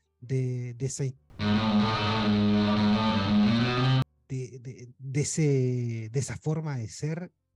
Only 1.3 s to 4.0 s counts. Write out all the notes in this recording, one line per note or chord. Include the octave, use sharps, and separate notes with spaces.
G#2
A2
G#2
A2
G#2
A2
G#2
G#2
A2
G2
G#2
A#2
B2
C3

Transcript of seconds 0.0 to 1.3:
de, de esa